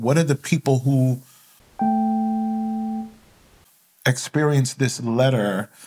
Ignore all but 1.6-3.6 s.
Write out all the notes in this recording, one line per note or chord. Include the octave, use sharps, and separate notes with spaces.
A3 G5